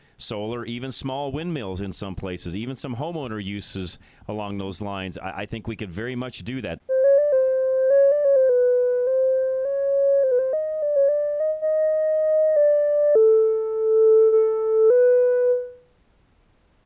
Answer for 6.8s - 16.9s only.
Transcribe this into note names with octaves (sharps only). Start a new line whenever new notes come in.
C5
C#5
D5
C5
C#5
D5
C#5
C5
B4
C5
C#5
C5
B4
C5
D#5
D5
C#5
D5
D#5
D#5
D5
A4
A4
B4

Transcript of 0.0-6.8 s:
solar, even small windmills in some places, even some homeowner uses along those lines. I, I think we could very much do that.